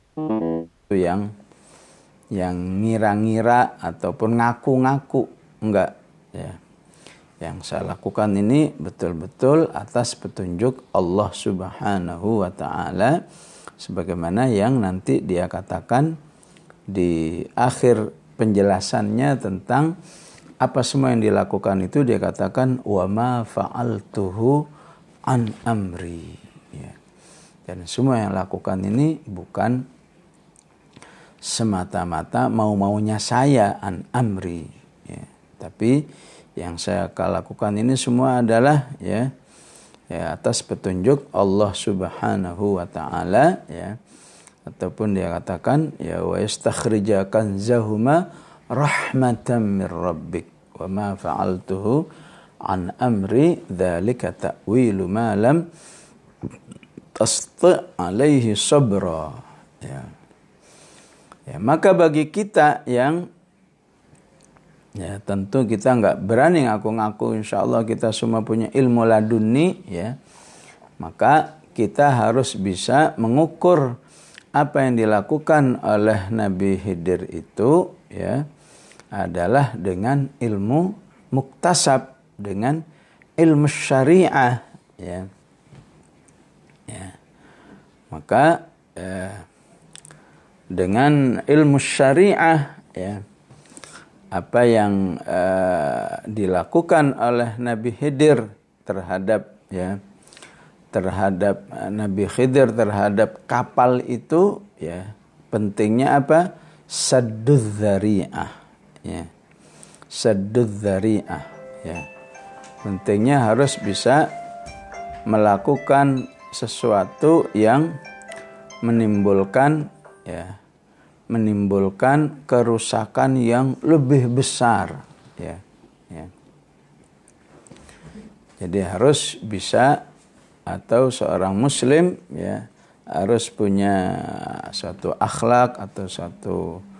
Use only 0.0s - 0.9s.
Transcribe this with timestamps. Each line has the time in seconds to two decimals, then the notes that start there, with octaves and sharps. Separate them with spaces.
0.17 D#3
0.29 A2
0.40 E2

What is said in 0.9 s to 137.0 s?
yang yang ngira-ngira ataupun ngaku-ngaku enggak ya yang saya lakukan ini betul-betul atas petunjuk Allah Subhanahu wa taala sebagaimana yang nanti dia katakan di akhir penjelasannya tentang apa semua yang dilakukan itu dia katakan wa ma fa'altuhu an amri. Dan semua yang lakukan ini bukan semata-mata mau-maunya saya an amri ya. tapi yang saya lakukan ini semua adalah ya ya atas petunjuk Allah Subhanahu wa taala ya ataupun dia katakan ya wa yastakhrijakan zahuma rahmatan min rabbik wa ma fa'altuhu an amri dzalika ta'wilu ma lam tasti alaihi sabra. Ya. Ya maka bagi kita yang ya tentu kita nggak berani ngaku-ngaku insya Allah kita semua punya ilmu laduni ya. Maka kita harus bisa mengukur apa yang dilakukan oleh Nabi Hidir itu ya adalah dengan ilmu muktasab dengan ilmu syariah ya ya maka eh, dengan ilmu syariah ya apa yang eh, dilakukan oleh Nabi Khidir terhadap ya terhadap eh, Nabi Khidir terhadap kapal itu ya pentingnya apa? Saddud dzari'ah ya saddud dzari'ah ya. Pentingnya harus bisa melakukan sesuatu yang menimbulkan ya menimbulkan kerusakan yang lebih besar ya ya. Jadi harus bisa atau seorang muslim ya harus punya suatu akhlak atau suatu